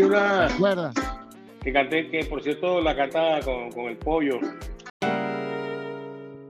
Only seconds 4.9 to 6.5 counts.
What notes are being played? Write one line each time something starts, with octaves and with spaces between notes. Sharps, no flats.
C#3 G3 A#3 E4 A#4 F#5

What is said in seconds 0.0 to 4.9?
una. Que canté, que por cierto la cantaba con, con el pollo